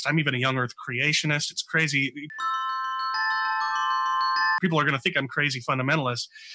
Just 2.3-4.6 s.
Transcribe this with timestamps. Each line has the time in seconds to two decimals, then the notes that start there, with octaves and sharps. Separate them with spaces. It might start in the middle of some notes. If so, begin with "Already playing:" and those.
Already playing: A6
2.39 C6 E6 G6
2.54 C6
2.69 G6
2.84 C6
2.99 E6 G6
3.14 A5 A6
3.30 C6 E6 G6
3.45 A5
3.60 D6 G6
3.75 C6
3.90 G6
4.06 C6
4.21 G6
4.36 A5 A6